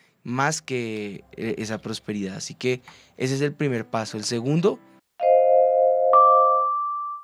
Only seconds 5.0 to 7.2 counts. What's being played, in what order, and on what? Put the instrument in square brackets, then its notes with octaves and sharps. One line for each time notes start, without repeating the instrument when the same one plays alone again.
[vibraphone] C5 D#5 F5
[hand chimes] D6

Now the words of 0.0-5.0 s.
más que eh, esa prosperidad. Así que ese es el primer paso. El segundo,